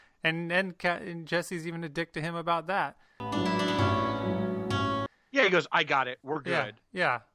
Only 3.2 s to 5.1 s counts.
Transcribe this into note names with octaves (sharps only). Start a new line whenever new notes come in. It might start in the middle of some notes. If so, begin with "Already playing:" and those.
Already playing: A1 B3
G#2 F#3 D4
E4
D4
B3
A1 C#4
G#2 F#3
A1 C#4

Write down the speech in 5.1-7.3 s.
Yeah, he goes, I got it. We're Yeah, good, yeah.